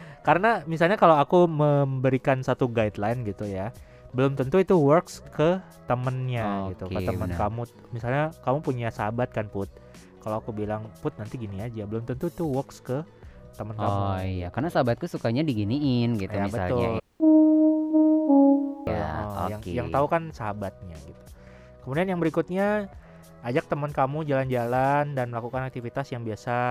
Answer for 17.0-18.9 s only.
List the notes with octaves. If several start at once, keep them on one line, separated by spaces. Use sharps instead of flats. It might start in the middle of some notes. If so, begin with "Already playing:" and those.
D#4
D#4
C#4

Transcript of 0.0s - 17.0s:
karena misalnya kalau aku memberikan satu guideline gitu ya, belum tentu itu works ke temennya gitu, ke Oke, teman kamu. Misalnya kamu punya sahabat kan Put, kalau aku bilang Put nanti gini aja, belum tentu itu works ke teman kamu. Oh iya, karena sahabatku sukanya diginiin gitu Ya, misalnya betul.